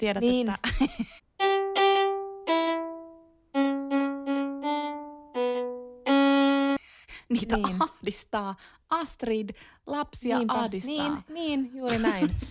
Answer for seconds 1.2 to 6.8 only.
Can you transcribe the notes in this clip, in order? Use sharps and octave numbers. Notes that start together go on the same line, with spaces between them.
G4
G4
E4
C#4
C#4
C#4
D4
B3
C#4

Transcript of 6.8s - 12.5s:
niitä niin. ahdistaa. Astrid, lapsia Niinpä. ahdistaa. Niin, niin, juuri näin.